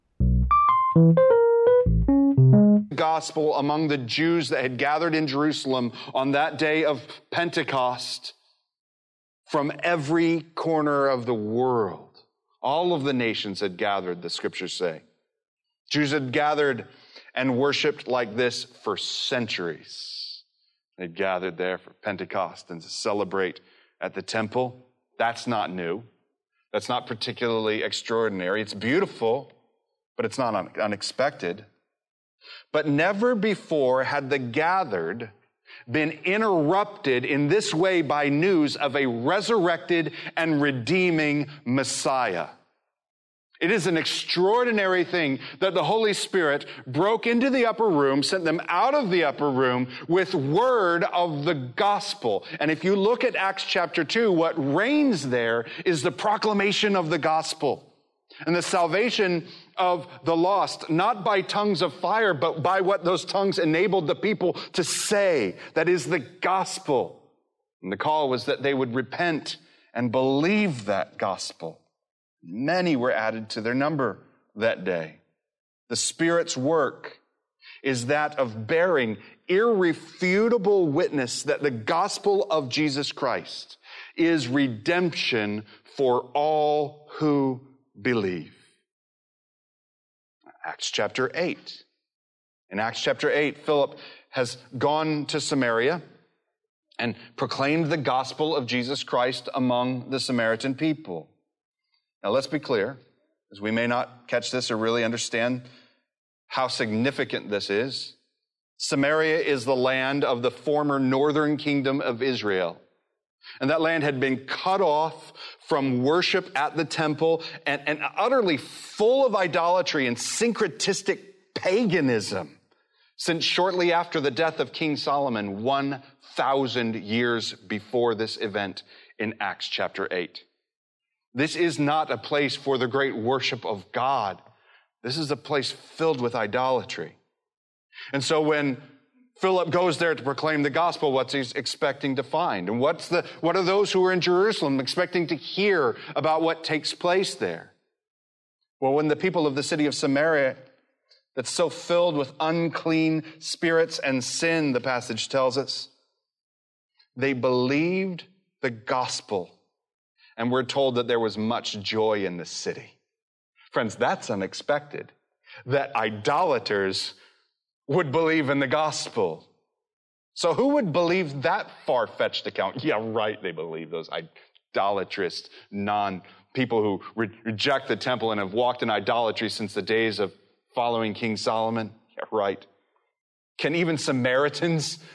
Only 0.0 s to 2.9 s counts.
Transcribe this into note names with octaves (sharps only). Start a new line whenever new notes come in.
B1
D6
C6
E3
C5
A#4
B4
A1
C#4
C3
G#3